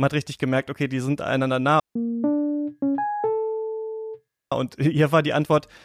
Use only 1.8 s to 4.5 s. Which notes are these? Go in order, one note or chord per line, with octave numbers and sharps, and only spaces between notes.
A#3
D4
C#4
G#5
A4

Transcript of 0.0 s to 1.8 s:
Man hat richtig gemerkt, okay, die sind einander nah.